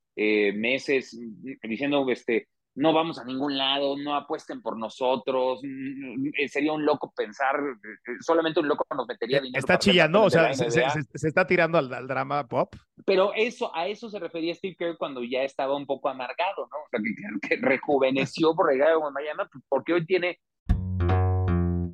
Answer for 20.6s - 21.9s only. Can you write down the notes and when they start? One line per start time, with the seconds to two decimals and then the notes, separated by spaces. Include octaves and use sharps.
20.69 F#2
21.00 F2
21.09 F#2
21.47 F2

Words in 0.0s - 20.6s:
meses, diciendo, este, no vamos a ningún lado, no apuesten por nosotros, mm, mm, sería un loco pensar, eh, solamente un loco nos metería dinero. Está chillando, o sea, se, está tirando al, drama pop. Pero eso, a eso se refería Steve Kerr cuando ya estaba un poco amargado, ¿no? O sea, que, rejuveneció por llegar a Miami, pues, porque hoy tiene,